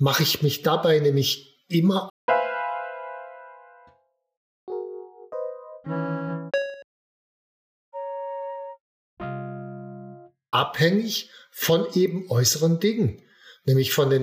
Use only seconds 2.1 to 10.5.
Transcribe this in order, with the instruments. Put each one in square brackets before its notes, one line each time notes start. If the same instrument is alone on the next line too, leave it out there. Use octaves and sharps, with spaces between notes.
[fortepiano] B4 C5 E5 F5 G#5
[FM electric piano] F#4 G#4 A#4
B4 C5 D#5
[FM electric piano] D#3 [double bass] E3 C#4
[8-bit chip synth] C#5
[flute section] C#5 A#5
[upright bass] C3 G3 [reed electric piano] F4 D#5 F5